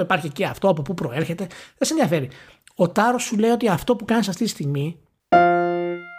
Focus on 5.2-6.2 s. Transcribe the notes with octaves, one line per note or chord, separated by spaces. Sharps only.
F3 F5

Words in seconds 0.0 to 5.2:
υπάρχει εκεί αυτό, από πού προέρχεται. Δεν σε ενδιαφέρει. Ο Τάρος σου λέει ότι αυτό που κάνεις αυτή τη στιγμή